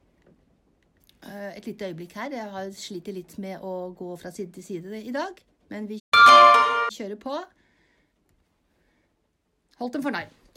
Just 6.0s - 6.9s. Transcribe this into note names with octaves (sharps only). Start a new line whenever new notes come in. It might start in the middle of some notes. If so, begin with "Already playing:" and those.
D6 F6
F4 D5 C6
A#4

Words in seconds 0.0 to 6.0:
et lite øyeblikk her. Jeg har sliter litt med å gå fra side til side i dag, men vi